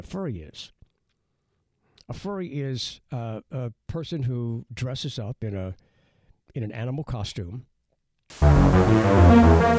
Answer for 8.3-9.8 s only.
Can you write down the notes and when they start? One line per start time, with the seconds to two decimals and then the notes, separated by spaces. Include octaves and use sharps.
8.42 D2
8.55 F#1
8.73 F#2
8.87 A2
9.03 G2
9.17 F2
9.30 A#3
9.43 E2
9.60 A#3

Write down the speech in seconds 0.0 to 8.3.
furry is. A furry is uh, a person who dresses up in a in an animal costume,